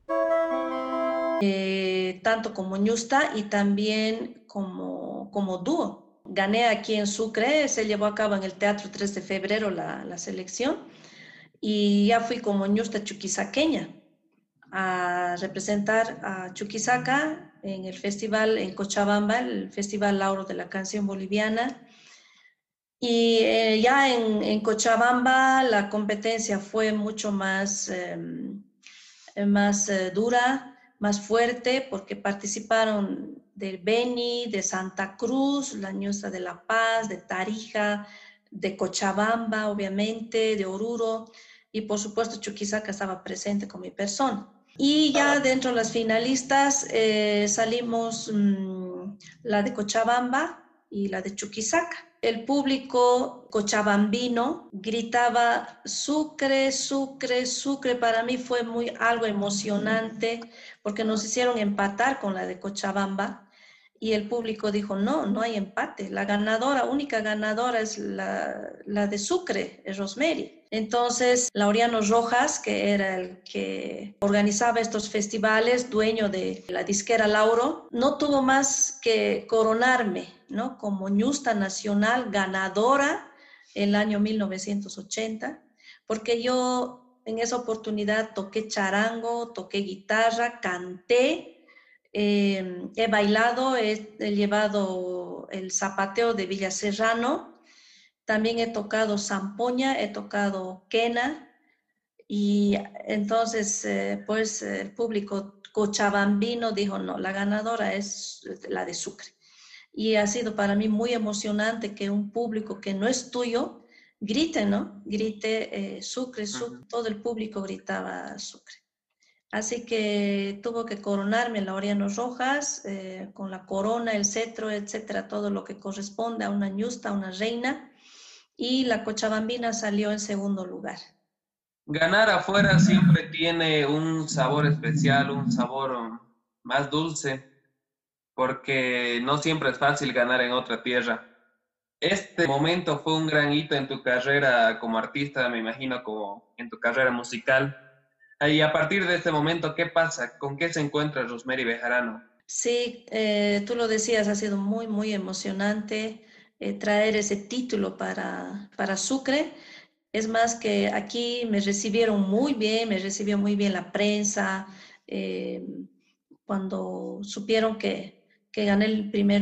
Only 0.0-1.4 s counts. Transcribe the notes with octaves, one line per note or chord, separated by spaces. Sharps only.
E4 C#5
E5
C4 C#6
C6
E4 C6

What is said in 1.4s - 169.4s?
tanto como ñusta y también como, como dúo gané aquí en Sucre, se llevó a cabo en el Teatro 3 de Febrero la, la selección y ya fui como ñusta chuquisaqueña a representar a Chuquisaca en el festival en Cochabamba, el Festival Lauro de la Canción Boliviana. Y eh, ya en, en, Cochabamba la competencia fue mucho más, em, más eh, dura, más fuerte, porque participaron de Beni, de Santa Cruz, la Ñusta de La Paz, de Tarija, de Cochabamba, obviamente, de Oruro, y por supuesto Chuquisaca estaba presente con mi persona. Y ya dentro de las finalistas eh, salimos mm, la de Cochabamba y la de Chuquisaca. El público cochabambino gritaba Sucre, Sucre, Sucre. Para mí fue muy algo emocionante porque nos hicieron empatar con la de Cochabamba y el público dijo, no, no hay empate. La ganadora, única ganadora es la, de Sucre, es Rosemary. Entonces, Laureano Rojas, que era el que organizaba estos festivales, dueño de la disquera Lauro, no tuvo más que coronarme, ¿no? Como ñusta nacional ganadora el año 1980, porque yo en esa oportunidad toqué charango, toqué guitarra, canté, Em, he bailado, he, llevado el zapateo de Villa Serrano, también he tocado zampoña, he tocado quena y entonces eh, pues el público cochabambino dijo no, la ganadora es la de Sucre. Y ha sido para mí muy emocionante que un público que no es tuyo grite, ¿no? Grite eh, Sucre, Sucre, todo el público gritaba Sucre. Así que tuvo que coronarme Laureano Rojas eh, con la corona, el cetro, etcétera, todo lo que corresponde a una ñusta, a una reina. Y la Cochabambina salió en segundo lugar. Ganar afuera siempre tiene un sabor especial, un sabor más dulce, porque no siempre es fácil ganar en otra tierra. Este momento fue un gran hito en tu carrera como artista, me imagino, como en tu carrera musical y a partir de este momento, ¿qué pasa? ¿Con qué se encuentra Rosemary Bejarano? Sí, eh, tú lo decías, ha sido muy, muy emocionante eh, traer ese título para, para Sucre. Es más que aquí me recibieron muy bien, me recibió muy bien la prensa, eh, cuando supieron que, que, gané el primer